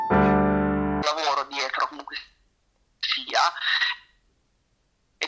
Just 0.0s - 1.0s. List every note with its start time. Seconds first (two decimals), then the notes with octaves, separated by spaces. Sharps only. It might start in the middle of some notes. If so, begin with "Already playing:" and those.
Already playing: A5
0.10 D2 D3 G3 D4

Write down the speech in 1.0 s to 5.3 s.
lavoro dietro, comunque sia e